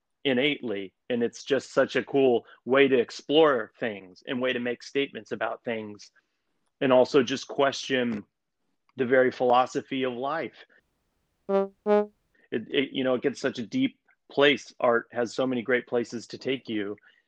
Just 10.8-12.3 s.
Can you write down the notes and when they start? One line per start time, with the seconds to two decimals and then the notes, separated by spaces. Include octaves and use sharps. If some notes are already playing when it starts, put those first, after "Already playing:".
11.49 G3
11.87 G#3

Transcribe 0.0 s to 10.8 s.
innately and it's just such a cool way to explore things and way to make statements about things and also just question the very philosophy of life.